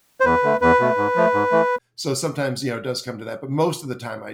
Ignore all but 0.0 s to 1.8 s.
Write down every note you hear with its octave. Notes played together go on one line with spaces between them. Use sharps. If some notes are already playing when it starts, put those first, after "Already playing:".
C5
E2 B4
D3 A3
E2 B4
B2 A3
G#2
F3 A3
G#2
E3 A3